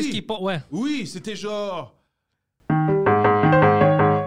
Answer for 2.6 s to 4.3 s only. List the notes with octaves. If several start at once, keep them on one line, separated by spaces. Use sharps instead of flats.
D#3
G3
G#2
G#2
D#3
C5
G#2
D#3 C#5
G#2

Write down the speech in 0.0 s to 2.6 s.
Qu'est-ce qu'il. Ouais. Oui, c'était genre.